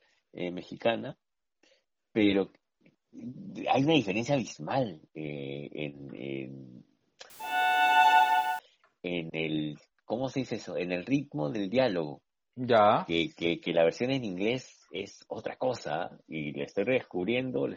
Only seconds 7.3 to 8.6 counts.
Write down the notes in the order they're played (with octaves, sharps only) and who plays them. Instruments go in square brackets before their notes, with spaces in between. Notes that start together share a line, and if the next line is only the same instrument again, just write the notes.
[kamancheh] F#5 A5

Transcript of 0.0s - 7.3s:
eh, mexicana, pero hay una diferencia abismal eh, en, en,